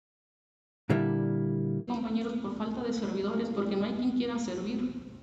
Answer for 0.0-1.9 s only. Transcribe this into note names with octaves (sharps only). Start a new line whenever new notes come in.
A#2 D3 G3 A#3 E4